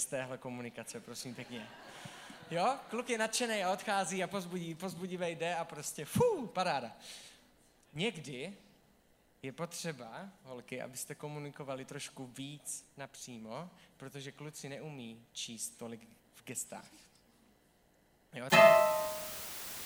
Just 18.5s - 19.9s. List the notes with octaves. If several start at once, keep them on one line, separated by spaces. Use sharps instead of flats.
D#5 E5 A5 C6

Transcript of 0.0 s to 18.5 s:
z téhle komunikace, prosím pěkně. Jo, kluk je nadšený a odchází a pozbudí, pozbudí jde a prostě fú, paráda. Někdy je potřeba, holky, abyste komunikovali trošku víc napřímo, protože kluci neumí číst tolik v gestách. Jo,